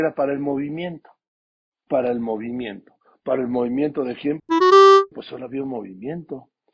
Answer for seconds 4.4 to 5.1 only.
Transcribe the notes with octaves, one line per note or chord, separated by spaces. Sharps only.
E4
F#4
G4